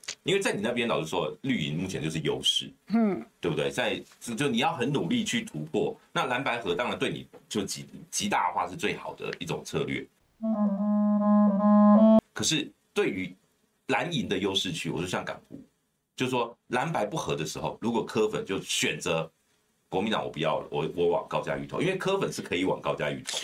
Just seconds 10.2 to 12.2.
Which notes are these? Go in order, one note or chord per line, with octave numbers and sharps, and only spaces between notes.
A3
G#3
G3
G#3
G#3
G3
G#3
A3